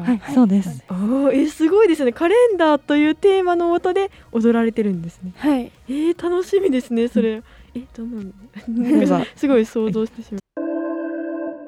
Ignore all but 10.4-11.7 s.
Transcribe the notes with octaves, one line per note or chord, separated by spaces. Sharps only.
D4 E4 C5